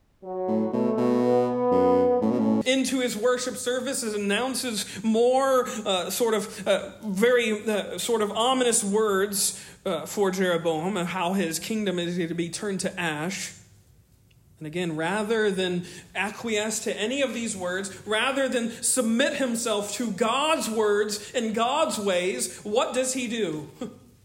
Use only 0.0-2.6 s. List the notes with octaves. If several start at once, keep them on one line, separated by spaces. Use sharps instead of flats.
F#3
A2
B2 A3
B2
B3
F#2
A2 C#4
B2
A2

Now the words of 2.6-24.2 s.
into his worship service and announces more uh, sort of uh, very uh, sort of ominous words uh, for Jeroboam and how his kingdom is to be turned to ash. And again, rather than acquiesce to any of these words, rather than submit himself to God's words and God's ways, what does he do?